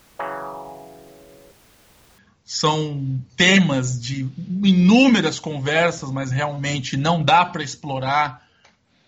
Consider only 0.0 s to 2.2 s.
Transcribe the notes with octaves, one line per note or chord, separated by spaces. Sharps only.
C#3 E3 F#3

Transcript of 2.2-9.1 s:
são temas de inúmeras conversas, mas realmente não dá para explorar